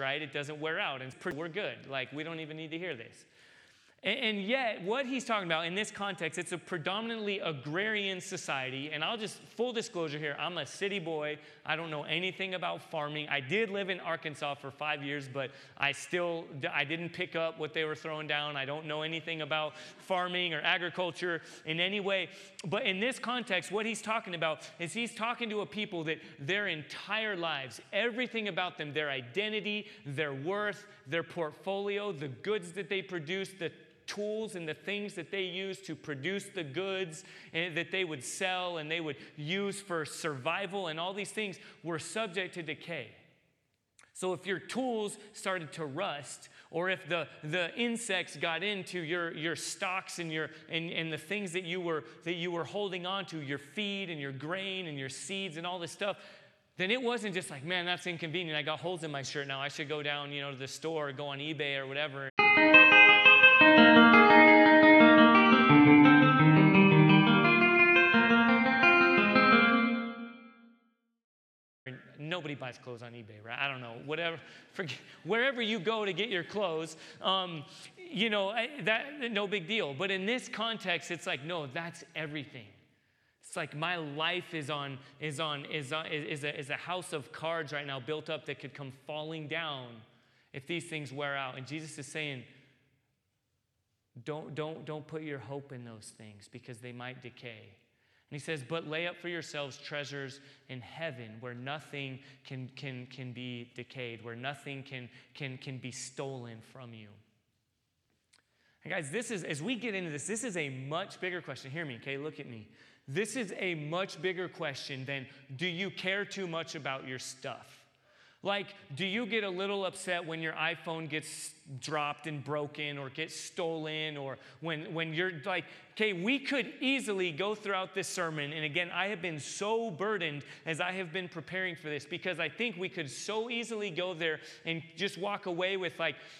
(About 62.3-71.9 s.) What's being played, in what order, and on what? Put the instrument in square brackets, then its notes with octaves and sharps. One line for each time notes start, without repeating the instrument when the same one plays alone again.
[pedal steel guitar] G#4
D#4
C5
G#4
G#4
C5
C5
D#4
A#3
A#3
G#4
D#4
G#4
D#4
D#4
A#3
A#3
G4
C4
D3
D3
C4
C4
D#3
G3
G3
D#3
G3
A#3
F4
F4
F4
C5
A#3
A#3
C4
C4
F4
C4
G#3
C4
A#3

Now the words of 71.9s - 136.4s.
And nobody buys clothes on eBay, right? I don't know. Whatever, forget, wherever you go to get your clothes, um, you know, that no big deal. But in this context, it's like, no, that's everything. It's like my life is on is on is on, is a, is a house of cards right now built up that could come falling down if these things wear out. And Jesus is saying don't, don't, don't put your hope in those things because they might decay. And he says, But lay up for yourselves treasures in heaven where nothing can, can, can be decayed, where nothing can, can, can be stolen from you. And guys, this is, as we get into this, this is a much bigger question. Hear me, okay? Look at me. This is a much bigger question than do you care too much about your stuff? Like, do you get a little upset when your iPhone gets dropped and broken or gets stolen or when, when you're like, okay, we could easily go throughout this sermon. And again, I have been so burdened as I have been preparing for this because I think we could so easily go there and just walk away with, like,